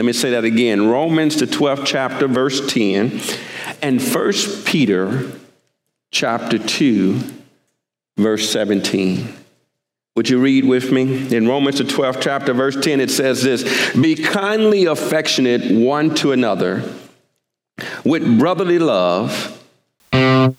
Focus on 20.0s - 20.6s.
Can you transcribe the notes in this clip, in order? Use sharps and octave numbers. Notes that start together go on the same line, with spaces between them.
C3